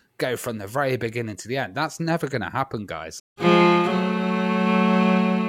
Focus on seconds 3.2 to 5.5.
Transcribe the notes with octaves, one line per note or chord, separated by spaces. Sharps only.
F3 G#3
F#3 A3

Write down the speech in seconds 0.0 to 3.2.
go from the very beginning to the end. That's never going to happen, guys.